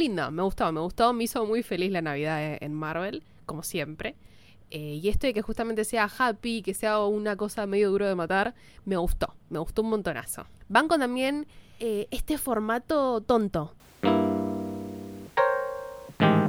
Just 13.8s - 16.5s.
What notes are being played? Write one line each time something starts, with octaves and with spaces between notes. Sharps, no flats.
G2 A#3 E4
A#4 C5 C#5 G5 A#5
A1 G#2 D#3 G#3 G4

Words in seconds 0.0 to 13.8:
linda. Me gustó, me gustó. Me hizo muy feliz la Navidad eh, en Marvel, como siempre. Y esto de que justamente sea happy, que sea una cosa medio duro de matar, me gustó. Me gustó un montonazo. Banco también eh, este formato tonto